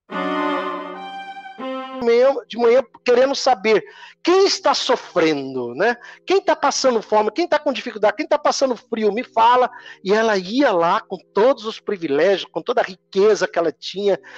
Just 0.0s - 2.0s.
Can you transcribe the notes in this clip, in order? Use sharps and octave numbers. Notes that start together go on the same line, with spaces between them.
F#3 C#4 D4 D#5 C6
G5
C4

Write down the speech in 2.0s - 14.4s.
manhã, de manhã querendo saber quem está sofrendo, né? Quem está passando fome, quem está com dificuldade, quem está passando frio, me fala. E ela ia lá com todos os privilégios, com toda a riqueza que ela tinha,